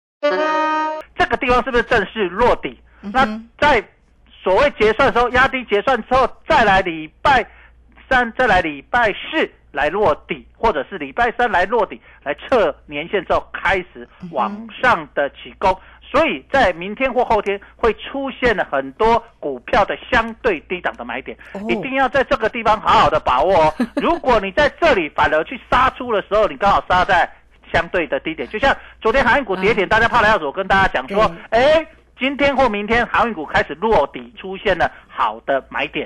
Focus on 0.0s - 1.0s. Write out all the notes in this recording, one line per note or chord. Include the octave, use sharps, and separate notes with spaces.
D4
F#3
D#4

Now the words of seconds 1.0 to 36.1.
这个地方是不是正式落底？那在所谓结算的时候，压低结算之后，再来礼拜三，再来礼拜四来落底，或者是礼拜三来落底，来测年线之后开始往上的起攻。所以在明天或后天会出现了很多股票的相对低档的买点，一定要在这个地方好好的把握哦。如果你在这里反而去杀出的时候，你刚好杀在相对的低点，就像昨天航运股跌点，大家怕了要走，我跟大家讲说，哎。今天或明天航运股开始落底，出现了好的买点。